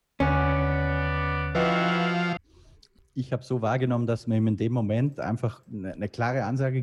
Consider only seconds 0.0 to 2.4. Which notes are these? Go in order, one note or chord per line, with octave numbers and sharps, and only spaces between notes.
D#2 D3 B3 C#4 D5 C#7
E3 F3 E4 F#4 B4 D#5 G5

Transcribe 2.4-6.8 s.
Ich habe so wahrgenommen, dass man ihm in dem Moment einfach eine, eine, klare Ansage